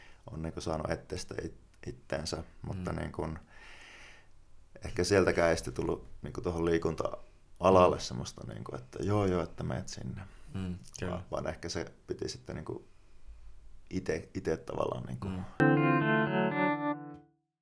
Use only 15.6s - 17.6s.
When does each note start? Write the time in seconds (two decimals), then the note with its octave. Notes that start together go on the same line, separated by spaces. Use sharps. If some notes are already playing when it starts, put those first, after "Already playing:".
Already playing: D3 E3 C4
15.77 F4
16.01 A3
16.27 F#3
16.51 D4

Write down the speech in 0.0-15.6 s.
on niin kuin saanut etteistä itteensä, mutta hmm. niin kuin, ehkä sieltäkään ei sitten tullut niin kuin tuohon liikunta-alalle hmm. semmoista, niin kuin, että joo joo, että menet sinne. Hmm, kyllä. Vaan ehkä se piti sitten niin kuin itse tavallaan niin kuin hmm,